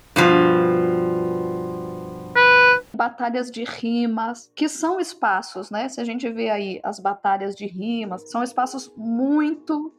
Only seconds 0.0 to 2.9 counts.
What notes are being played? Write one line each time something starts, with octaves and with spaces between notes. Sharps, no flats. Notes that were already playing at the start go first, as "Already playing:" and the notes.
G2 B2 F3
B4